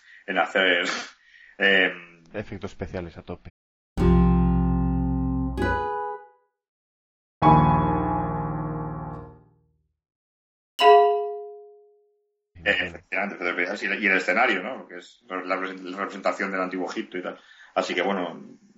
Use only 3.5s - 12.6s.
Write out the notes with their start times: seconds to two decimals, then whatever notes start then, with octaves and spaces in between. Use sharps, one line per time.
3.97 B1 C3 F3
5.57 G#4 B4
7.42 A#1 D#2 E5 G#5 B5 C#6
10.79 G#4 F5 B5 F7 F#7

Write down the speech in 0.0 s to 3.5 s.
en hacer eh, efectos especiales a tope.